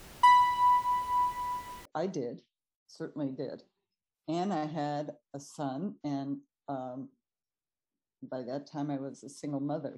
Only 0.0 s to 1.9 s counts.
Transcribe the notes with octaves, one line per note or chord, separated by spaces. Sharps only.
B5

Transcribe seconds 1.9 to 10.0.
I did, certainly did. And I had a son, and um, by that time I was a single mother.